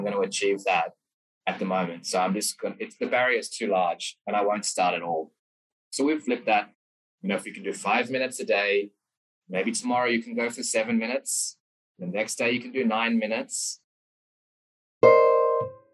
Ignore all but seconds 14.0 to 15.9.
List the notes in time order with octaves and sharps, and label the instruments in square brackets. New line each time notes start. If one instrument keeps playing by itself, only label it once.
[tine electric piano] A#4 D5 D#5 [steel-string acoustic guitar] C5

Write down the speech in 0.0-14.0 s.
going to achieve that at the moment. So I'm just going it's the barrier is too large and I won't start at all. So we've flipped that. You know, if you can do five minutes a day, maybe tomorrow you can go for seven minutes the next day you can do nine minutes.